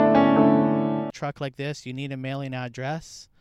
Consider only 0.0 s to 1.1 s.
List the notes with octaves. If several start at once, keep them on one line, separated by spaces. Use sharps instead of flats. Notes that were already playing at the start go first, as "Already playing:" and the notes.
Already playing: D3 A3 D4 E4 A4
C#4
D3 A3 E4 A4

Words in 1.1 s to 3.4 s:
truck like this. You need a mailing address